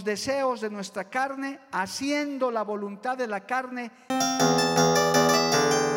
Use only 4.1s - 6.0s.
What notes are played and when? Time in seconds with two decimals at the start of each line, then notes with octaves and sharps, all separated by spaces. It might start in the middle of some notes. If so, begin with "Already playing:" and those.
Already playing: C4
4.21 F5
4.40 E2 F5
4.58 A5
4.76 E2 F5
4.96 D5
5.14 E2 D5
5.29 D5
5.34 E5
5.52 D3 F5
5.71 G5